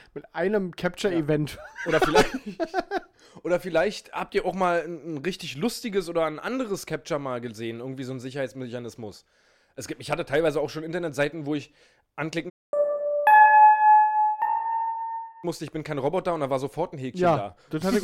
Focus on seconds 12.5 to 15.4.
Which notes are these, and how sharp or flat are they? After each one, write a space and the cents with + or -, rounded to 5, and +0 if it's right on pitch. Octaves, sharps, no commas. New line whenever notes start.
D5 -5
G#5 +45
A#5 -45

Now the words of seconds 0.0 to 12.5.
mit einem Capture-Event. Oder vielleicht, oder vielleicht habt ihr auch mal ein, ein richtig lustiges oder ein anderes Capture mal gesehen, irgendwie so ein Sicherheitsmechanismus. Es gibt, ich hatte teilweise auch schon Internetseiten, wo ich anklicken